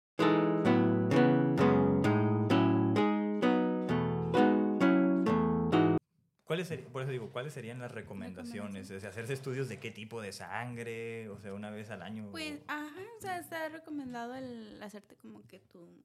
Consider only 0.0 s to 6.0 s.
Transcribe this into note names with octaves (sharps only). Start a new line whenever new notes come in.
E3 G#3 D#4 A4
A2 F#3 B3 E4
C#3 E3 B3
F#2 C#3 G#3 B3
A2 G#3 D#4
A2 F#3 C#4 E4
G#3 D#4 G#4
F#3 B3 D#4
E2 B2 A3
G#3 B3 D#4 F#4 B4
F#3 C#4 E4
E2 B2 A3
G#2 E3 G#3 D#4 F#4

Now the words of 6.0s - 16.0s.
¿cuáles serían, por eso digo, ¿cuáles serían las recomendaciones? O sea, hacerse estudios de qué tipo de sangre, o sea, una vez al año. Pues, ajá, o sea, está recomendado el hacerte como que tu